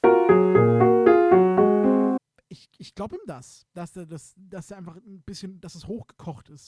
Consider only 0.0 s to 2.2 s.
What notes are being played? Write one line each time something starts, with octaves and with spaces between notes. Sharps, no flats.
F4 F#4 A#4
F#3 G#4
A#2 G#4
A#3 F#4
F4 G#4
F#3 F#4
G#3 F#4
C4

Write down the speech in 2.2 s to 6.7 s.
ich, ich glaube ihm das, dass er das, dass er einfach ein bisschen, dass es hochgekocht ist